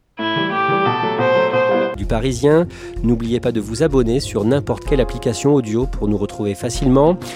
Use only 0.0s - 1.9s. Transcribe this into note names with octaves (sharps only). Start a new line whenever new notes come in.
A2 E4
E3 G3
A2 G4
E3 G3
B2 A4
F#3 A3
B2 C5
F#3 A3
B2 C5
G3 B3 E4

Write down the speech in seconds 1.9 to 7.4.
du Parisien. N'oubliez pas de vous abonner sur n'importe quelle application audio pour nous retrouver facilement.